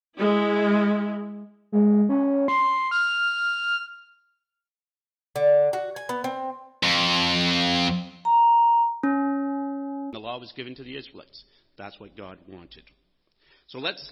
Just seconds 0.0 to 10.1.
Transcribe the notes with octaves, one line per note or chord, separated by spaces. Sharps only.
G#3 E4
G#3
C#4
C6
F6
D3
F#4
G#5
B3
C4
F2
A#5
C#4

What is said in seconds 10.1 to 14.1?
the law was given to the Israelites, that's what God wanted. So let's